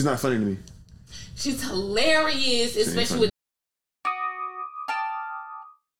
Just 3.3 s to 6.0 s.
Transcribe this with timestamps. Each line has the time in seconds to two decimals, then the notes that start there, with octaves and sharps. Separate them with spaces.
4.05 F#4 D6 D#6
4.88 G5 A5 F6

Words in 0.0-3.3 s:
not funny to me. She's hilarious, especially with